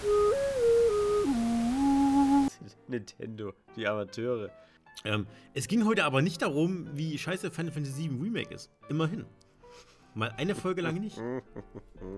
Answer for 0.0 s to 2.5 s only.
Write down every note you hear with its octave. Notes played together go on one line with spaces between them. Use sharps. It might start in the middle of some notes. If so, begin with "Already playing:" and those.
G#4
C#5
A#4
G#4
C#4
A#3
C#4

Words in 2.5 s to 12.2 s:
Nintendo, die Amateure. Ähm, es ging heute aber nicht darum, wie scheiße Final Fantasy VII Remake ist. Immerhin. Mal eine Folge lang nicht.